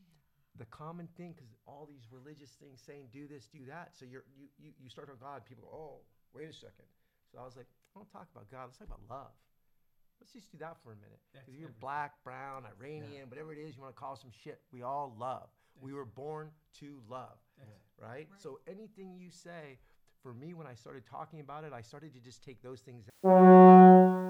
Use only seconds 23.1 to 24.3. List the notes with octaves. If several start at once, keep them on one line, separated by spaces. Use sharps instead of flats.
F#3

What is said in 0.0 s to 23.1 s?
The common thing, because all these religious things saying do this, do that. So you're you you, you start on God. People go, oh, wait a second. So I was like, I don't talk about God. Let's talk about love. Let's just do that for a minute. That's Because you're everything. black, brown, Iranian, whatever it is you want to call some shit. We all love. we were born to love, That's- right? So anything you say, for me, when I started talking about it, I started to just take those things